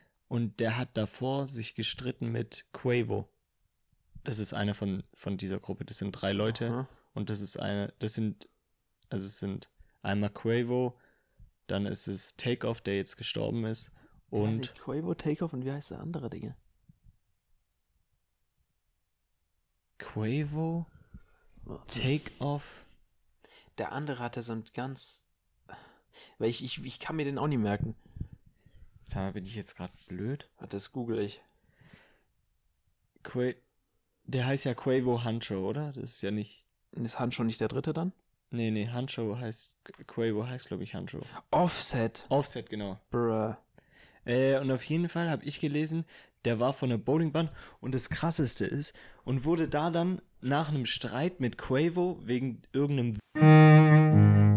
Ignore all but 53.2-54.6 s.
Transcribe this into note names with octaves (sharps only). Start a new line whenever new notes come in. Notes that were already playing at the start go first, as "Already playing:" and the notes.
D#3
G#2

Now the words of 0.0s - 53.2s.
Und der hat davor sich gestritten mit Quavo. Das ist einer von, von dieser Gruppe. Das sind drei Leute. Aha. Und das ist eine, das sind, also es sind einmal Quavo, dann ist es Takeoff, der jetzt gestorben ist. Und Und Quavo, Takeoff und wie heißt der andere Dinge? Quavo, Takeoff. Der andere hatte so ein ganz, weil ich, ich, ich kann mir den auch nicht merken. Sag mal, bin ich jetzt gerade blöd? Das google ich. Qua der heißt ja Quavo Hancho, oder? Das ist ja nicht. Ist Hancho nicht der dritte dann? Nee, nee, Hancho heißt. Quavo heißt, glaube ich, Hancho. Offset. Offset, genau. Bruh. Äh, und auf jeden Fall habe ich gelesen, der war von der Bowlingbahn und das krasseste ist, und wurde da dann nach einem Streit mit Quavo wegen irgendeinem